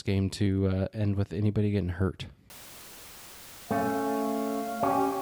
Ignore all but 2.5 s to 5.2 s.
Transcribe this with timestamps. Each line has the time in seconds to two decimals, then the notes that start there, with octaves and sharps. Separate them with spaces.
3.71 A3 C#4 F5
4.83 C#4 G4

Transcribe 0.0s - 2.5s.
game to uh, end with anybody getting hurt.